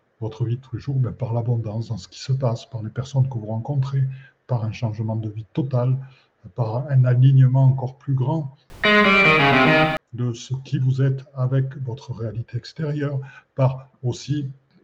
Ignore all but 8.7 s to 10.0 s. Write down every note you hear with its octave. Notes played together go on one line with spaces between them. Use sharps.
G#3
G3
D#3
C#3
C3
D#3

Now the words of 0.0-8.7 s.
votre vie de tous les jours ben, par l'abondance, dans ce qui se passe, par les personnes que vous rencontrez, par un changement de vie total, par un alignement encore plus grand